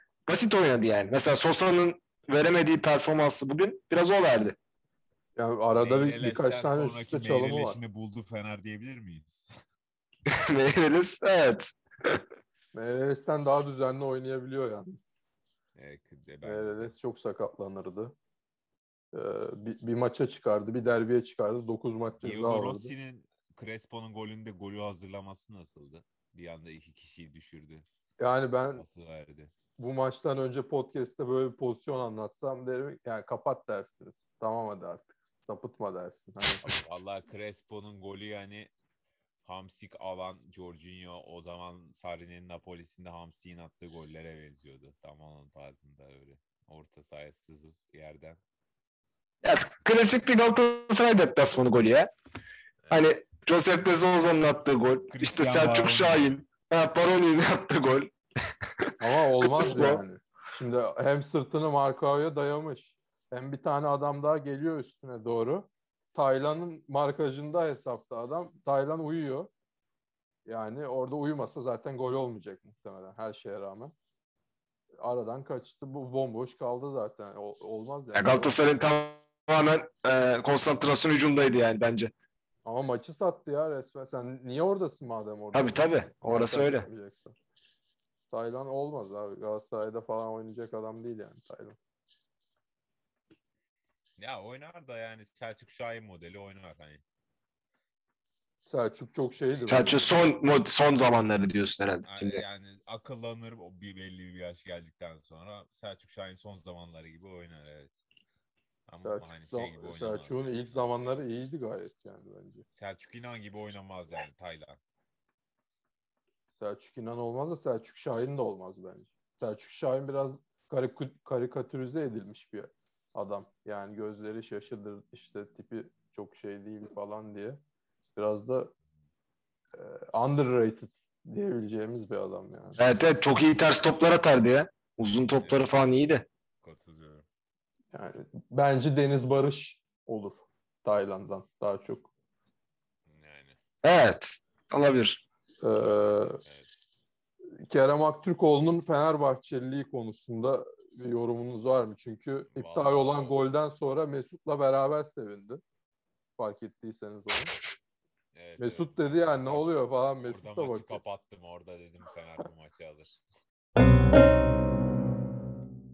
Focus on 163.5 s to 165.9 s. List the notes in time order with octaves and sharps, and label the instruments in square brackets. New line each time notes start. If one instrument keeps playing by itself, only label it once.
[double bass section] C2 B2 F#3 [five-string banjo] B3 C4
[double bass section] C2 B2 [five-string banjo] C4 C#4 D#4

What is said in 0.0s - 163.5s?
basit oynadı yani. Mesela Sosa'nın veremediği performansı bugün biraz o verdi. Yani arada bir, Meyreles'ten birkaç tane üst sonraki üste çalımı var. buldu Fener diyebilir miyiz? Meyreliz evet. Meireles daha düzenli oynayabiliyor yalnız. Evet, ben de. Meireles çok sakatlanırdı. Ee, bir, bir maça çıkardı, bir derbiye çıkardı. 9 maç ceza Diego alırdı. Rossi'nin Crespo'nun golünde golü hazırlaması nasıldı? Bir anda iki kişiyi düşürdü. Yani ben Nasıl verdi? bu maçtan önce podcast'te böyle bir pozisyon anlatsam derim yani kapat dersiniz. Tamam hadi artık. Sapıtma dersin. Hani Vallahi Crespo'nun golü yani Hamsik alan Jorginho o zaman Sarri'nin Napoli'sinde Hamsik'in attığı gollere benziyordu. Tam onun tarzında öyle. Orta sahaya sızıp yerden. Ya, klasik bir Galatasaray deplasmanı golü ya. Hani Josep de Souza'nın attığı gol. işte Cristiano Selçuk. Şahin. Ha, Baroni'nin attığı gol. Ama olmaz yani. Şimdi hem sırtını Markao'ya dayamış. Hem bir tane adam daha geliyor üstüne doğru. Taylan'ın markajında hesapta adam. Taylan uyuyor. Yani orada uyumasa zaten gol olmayacak muhtemelen her şeye rağmen. Aradan kaçtı. Bu bomboş kaldı zaten. Ol- olmaz yani. Ya Galatasaray'ın tamamen e, konsantrasyon hücumdaydı yani bence. Ama maçı sattı ya resmen. Sen niye oradasın madem orada? Tabii tabii. Orası öyle. Taylan olmaz abi. Galatasaray'da falan oynayacak adam değil yani Taylan. Ya oynar da yani Selçuk Şahin modeli oynar hani. Selçuk çok şeydi. Selçuk son mod- son zamanları diyorsun herhalde. Yani, Şimdi. yani akıllanır o bir belli bir yaş geldikten sonra Selçuk Şahin son zamanları gibi oynar evet. Ama Selçuk, hani şey gibi. Selçuk'un ilk zamanları iyiydi gayet yani bence. Selçuk İnan gibi oynamaz yani Taylan. Selçuk İnan olmaz da Selçuk Şahin de olmaz bence. Selçuk Şahin biraz karik- karikatürize edilmiş bir adam. Yani gözleri şaşılır işte tipi çok şey değil falan diye. Biraz da e, underrated diyebileceğimiz bir adam yani. Evet evet çok iyi ters toplar atardı ya. Uzun topları falan iyiydi. Katılıyorum. Yani bence Deniz Barış olur Tayland'dan daha çok. Yani Evet. Olabilir. Ee, evet. Kerem Aktürkoğlu'nun Fenerbahçeliliği konusunda bir yorumunuz var mı? Çünkü iptal olan golden sonra Mesut'la beraber sevindi. Fark ettiyseniz onu. Evet, Mesut evet. dedi yani ne Orada- oluyor falan Orada Mesut da maçı bakıyor. kapattım. Orada dedim Fener bu maçı alır.